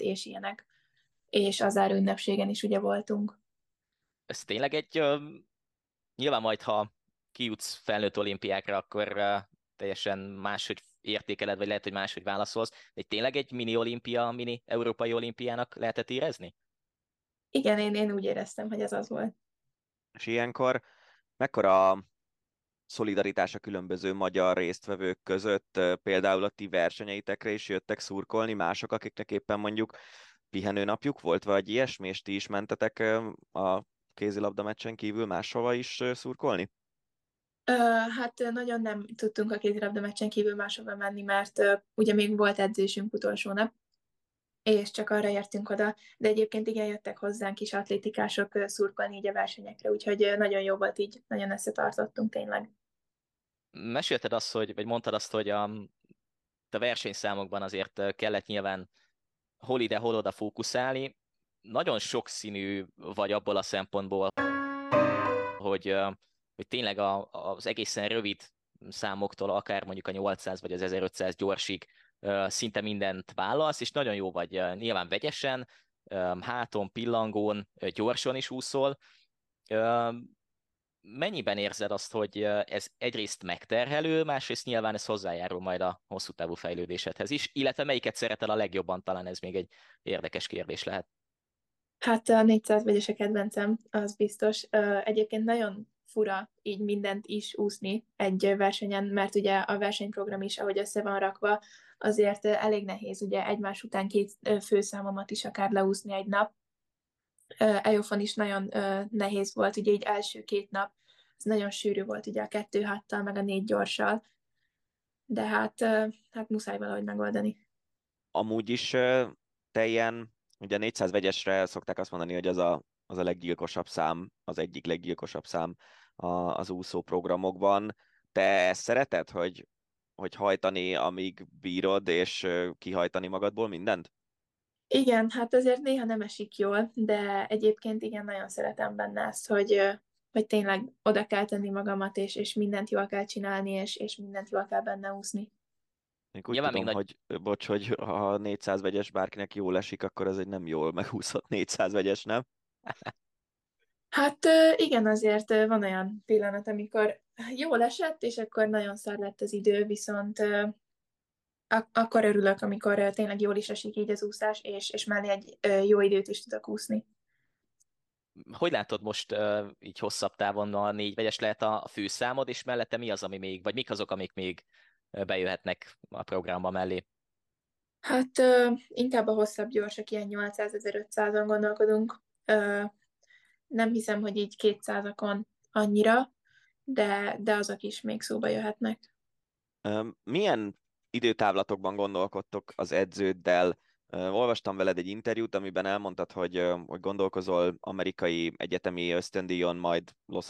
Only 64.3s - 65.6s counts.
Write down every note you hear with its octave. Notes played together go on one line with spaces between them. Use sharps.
C#4 C#6 G#6
G#2 C3 D4 D5 D#5 D#7
B4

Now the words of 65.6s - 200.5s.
hogy, hogy tényleg a, az egészen rövid számoktól, akár mondjuk a 800 vagy az 1500 gyorsig szinte mindent vállalsz, és nagyon jó vagy nyilván vegyesen, háton, pillangón, gyorsan is úszol. Mennyiben érzed azt, hogy ez egyrészt megterhelő, másrészt nyilván ez hozzájárul majd a hosszú távú fejlődésedhez is, illetve melyiket szeretel a legjobban, talán ez még egy érdekes kérdés lehet. Hát a 400 vegyes a kedvencem, az biztos. Egyébként nagyon fura így mindent is úszni egy versenyen, mert ugye a versenyprogram is, ahogy össze van rakva, azért elég nehéz ugye egymás után két főszámomat is akár leúszni egy nap. Eofon is nagyon nehéz volt, ugye így első két nap, ez nagyon sűrű volt ugye a kettő háttal, meg a négy gyorssal, de hát, hát muszáj valahogy megoldani. Amúgy is te ilyen, ugye 400 vegyesre szokták azt mondani, hogy az a, az a leggyilkosabb szám, az egyik leggyilkosabb szám a, az úszó programokban. Te ezt szereted, hogy, hogy hajtani, amíg bírod, és kihajtani magadból mindent? Igen, hát azért néha nem esik jól, de egyébként igen, nagyon szeretem benne ezt, hogy, hogy tényleg oda kell tenni magamat, és, és mindent jól kell csinálni, és, és mindent jól kell benne úszni. Én úgy Nyilván tudom, nagy... hogy bocs, hogy ha 400 vegyes bárkinek jól esik, akkor ez egy nem jól megúszott 400 vegyes, nem? Hát igen, azért van olyan pillanat, amikor jól esett, és akkor nagyon szar lett az idő, viszont ak- akkor örülök, amikor tényleg jól is esik így az úszás, és, és mellé egy jó időt is tudok úszni. Hogy látod most így hosszabb távon a négy vegyes lehet a főszámod, és mellette mi az, ami még, vagy mik azok, amik még bejöhetnek a programba mellé? Hát inkább a hosszabb gyorsak, ilyen 800-1500-on gondolkodunk. Nem hiszem, hogy így 200-akon annyira, de, de azok is még szóba jöhetnek. Milyen időtávlatokban gondolkodtok az edződdel? Olvastam veled egy interjút, amiben elmondtad, hogy, hogy gondolkozol amerikai egyetemi ösztöndíjon, majd Los